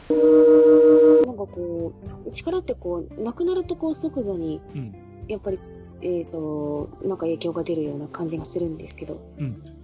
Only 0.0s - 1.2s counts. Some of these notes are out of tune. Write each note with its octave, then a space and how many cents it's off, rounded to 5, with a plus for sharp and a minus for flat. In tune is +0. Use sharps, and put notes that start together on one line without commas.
D#4 -40 A#4 +35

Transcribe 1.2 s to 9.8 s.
なんかこう、力ってこう、なくなるとこう即座に、うん。やっぱり、えっ、と、なんか影響が出るような感じがするんですけど、うん。